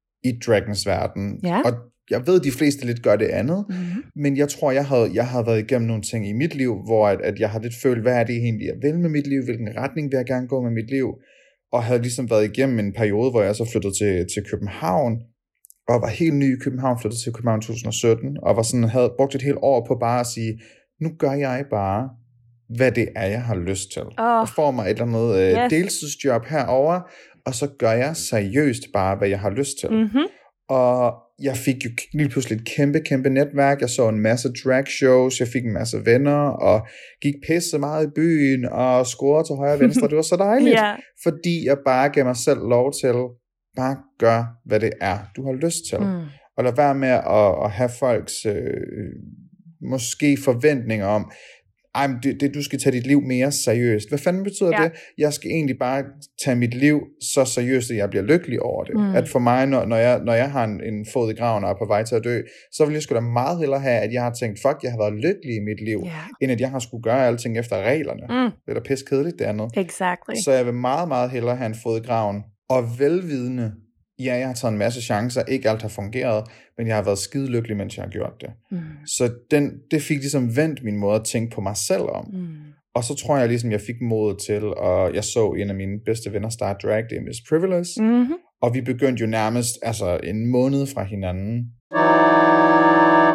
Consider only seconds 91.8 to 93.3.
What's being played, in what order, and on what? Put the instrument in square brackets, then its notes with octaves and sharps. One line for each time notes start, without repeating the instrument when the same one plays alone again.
[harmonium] E3 F#3 D#4 E4 C#5 D5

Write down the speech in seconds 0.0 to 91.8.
i Dragons verden. Ja. Og jeg ved, at de fleste lidt gør det andet, mm-hmm. men jeg tror, jeg havde, jeg havde været igennem nogle ting i mit liv, hvor at, at jeg har lidt følt, hvad er det egentlig, jeg vil med mit liv, hvilken retning vil jeg gerne gå med mit liv, og havde ligesom været igennem en periode, hvor jeg så flyttede til, til København, og var helt ny i København, flyttede til København 2017, og var sådan, havde brugt et helt år på bare at sige, nu gør jeg bare, hvad det er, jeg har lyst til. Oh. Og får mig et eller andet uh, yes. deltidsjob herover, og så gør jeg seriøst bare, hvad jeg har lyst til. Mm-hmm. Og jeg fik jo lige pludselig et kæmpe, kæmpe netværk. Jeg så en masse drag shows, jeg fik en masse venner, og gik pisse meget i byen, og scorede til højre og venstre. Det var så dejligt, yeah. fordi jeg bare gav mig selv lov til Bare gør, hvad det er, du har lyst til. Mm. Og lad være med at, at have folks øh, måske forventninger om, ej, det, det, du skal tage dit liv mere seriøst. Hvad fanden betyder ja. det? Jeg skal egentlig bare tage mit liv så seriøst, at jeg bliver lykkelig over det. Mm. At for mig, når, når, jeg, når jeg har en, en fod i graven og er på vej til at dø, så vil jeg sgu da meget hellere have, at jeg har tænkt, fuck, jeg har været lykkelig i mit liv, yeah. end at jeg har skulle gøre alting efter reglerne. Mm. Det er da pisse kedeligt, det andet. Exactly. Så jeg vil meget, meget hellere have en fod i graven, og velvidende, ja, jeg har taget en masse chancer, ikke alt har fungeret, men jeg har været skide lykkelig, mens jeg har gjort det. Mm. Så den, det fik ligesom vendt min måde at tænke på mig selv om. Mm. Og så tror jeg ligesom, jeg fik mod til, og jeg så en af mine bedste venner starte drag, det er Miss Privilege, mm-hmm. og vi begyndte jo nærmest altså en måned fra hinanden,